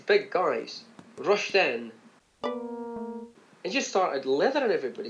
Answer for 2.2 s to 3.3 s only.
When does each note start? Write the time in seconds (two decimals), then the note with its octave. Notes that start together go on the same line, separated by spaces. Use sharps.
2.44 A#3 B3 B4 D5
2.96 A3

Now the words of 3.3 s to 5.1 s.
and just started leathering everybody.